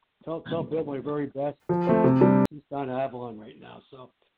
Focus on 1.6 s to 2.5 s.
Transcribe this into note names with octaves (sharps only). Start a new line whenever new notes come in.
F3
A3 C4
C3
G3 D4